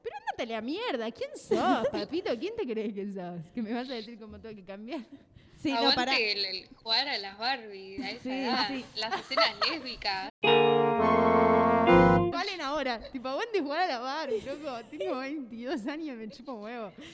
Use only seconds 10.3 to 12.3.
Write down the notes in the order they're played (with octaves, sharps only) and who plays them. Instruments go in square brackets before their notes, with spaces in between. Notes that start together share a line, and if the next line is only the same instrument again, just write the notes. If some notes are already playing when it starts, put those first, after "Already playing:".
[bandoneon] D3 [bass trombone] A#3 [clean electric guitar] G#4 A#4
[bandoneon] F2 A3 [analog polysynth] A4 C6 C#6
[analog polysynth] G#1 F3 C6 [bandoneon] C4 B4 [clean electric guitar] F4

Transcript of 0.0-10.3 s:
Pero ándate a la mierda, ¿quién sos, papito? ¿Quién te crees que sos? Que me vas a decir cómo tengo que cambiar. Sí, no, Aguante para. el, el jugar a las Barbie a esa Sí, edad. sí. Las escenas lésbicas.